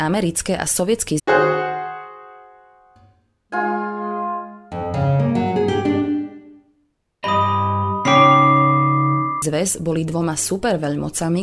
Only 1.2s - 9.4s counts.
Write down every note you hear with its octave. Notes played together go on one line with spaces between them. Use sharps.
F#4 G#4 C5 F#5
G#3 F4 G#5
F2
C#3
A#3
F#3
G#4
G4
D4
G2 G4 D#5 B5 D#6
C#3 C#4 D#4 C#5 G5 D6 B6 C7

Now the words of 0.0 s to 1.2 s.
americké a sovietský